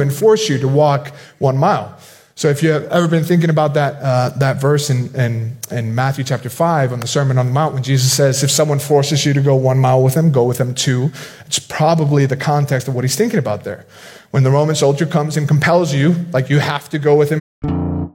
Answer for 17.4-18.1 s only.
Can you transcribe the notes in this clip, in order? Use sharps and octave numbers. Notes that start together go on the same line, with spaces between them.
F2 D3